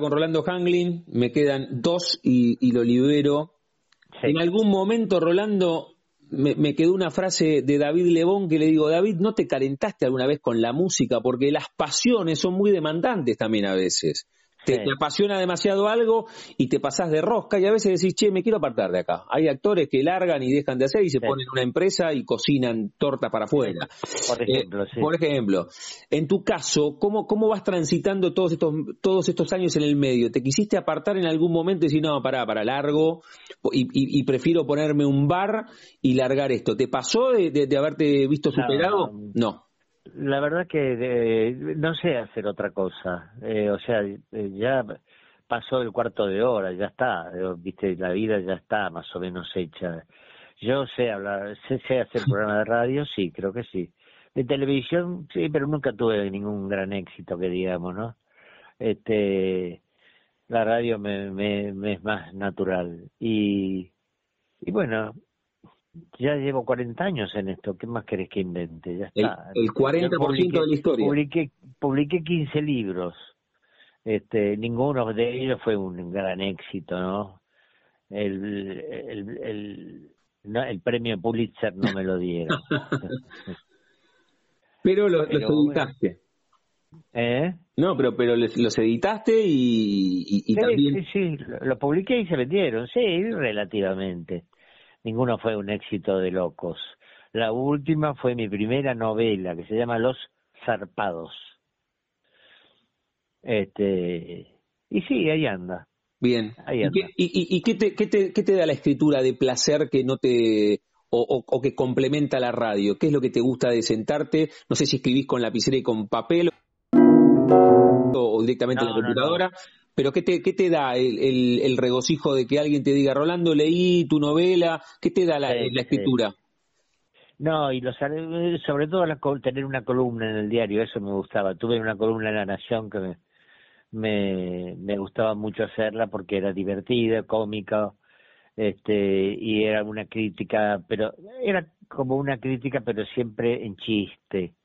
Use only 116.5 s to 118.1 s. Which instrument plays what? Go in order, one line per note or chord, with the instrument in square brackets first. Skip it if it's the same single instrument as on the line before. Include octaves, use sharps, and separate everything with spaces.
[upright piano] E3 [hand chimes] B3 D4 F4
[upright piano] D#3
C#3
C3
[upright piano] C3 [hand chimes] F#4 A#4 C#5 F#5
[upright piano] B2
C3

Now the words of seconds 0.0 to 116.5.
con Rolando Hanglin, me quedan dos y, lo libero. En algún momento, Rolando, me, me, quedó una frase de David Lebón que le digo, David, ¿no te calentaste alguna vez con la música? Porque las pasiones son muy demandantes también a veces. Te, apasiona demasiado algo y te pasás de rosca y a veces decís, che, me quiero apartar de acá. Hay actores que largan y dejan de hacer y se ponen una empresa y cocinan torta para afuera. Por ejemplo, eh, Por ejemplo, en tu caso, ¿cómo, ¿cómo vas transitando todos estos, todos estos años en el medio? ¿Te quisiste apartar en algún momento y decir, no, para, para largo y, prefiero ponerme un bar y largar esto? ¿Te pasó de, haberte visto superado? no. La verdad que no sé hacer otra cosa. Eh, o sea, eh, ya pasó el cuarto de hora, ya está. Eh, viste, la vida ya está más o menos hecha. Yo sé hablar, sé, sé hacer programa de radio, sí, creo que sí. De televisión, sí, pero nunca tuve ningún gran éxito, que digamos, ¿no? Este, la radio me, me, me es más natural. Y, y bueno, ya llevo 40 años en esto, ¿qué más querés que invente? Ya está. El, 40% de la historia. Publiqué, publiqué 15 libros, este, ninguno de ellos fue un gran éxito, ¿no? El, el, el, el premio Pulitzer no me lo dieron. pero los editaste. ¿Eh? No, pero pero los editaste y, y, también... Sí, sí, lo publiqué y se vendieron, sí, relativamente ninguno fue un éxito de locos. La última fue mi primera novela, que se llama Los Zarpados. Este, y sí, ahí anda. Bien. ¿Y, qué, te, qué, te, qué, te, da la escritura de placer que no te... O, o, que complementa la radio? ¿Qué es lo que te gusta de sentarte? No sé si escribís con lapicera y con papel